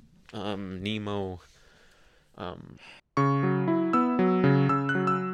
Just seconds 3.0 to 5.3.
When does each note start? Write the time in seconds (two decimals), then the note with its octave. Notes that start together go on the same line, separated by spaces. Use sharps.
3.17 C#3 C#6
3.43 F#3
3.68 E4
3.93 B3 E6
4.19 F#3
4.44 C#3
4.69 C#3 E6
4.89 F#6
4.95 F#3
5.07 E6